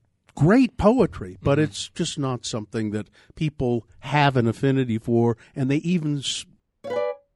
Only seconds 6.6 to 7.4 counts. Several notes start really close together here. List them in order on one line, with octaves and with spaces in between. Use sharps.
C#5 F5 B4 G#5 D5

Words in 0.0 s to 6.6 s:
great poetry, but Mm-hmm. it's just not something that people have an affinity for, and they even